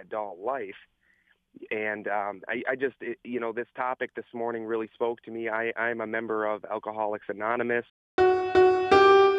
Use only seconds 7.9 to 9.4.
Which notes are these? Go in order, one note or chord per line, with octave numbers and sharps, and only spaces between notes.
F#4
F#4
G4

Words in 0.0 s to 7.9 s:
adult life. And um, I, I just, it, you know, this topic this morning really spoke to me. I, I'm a member of Alcoholics Anonymous,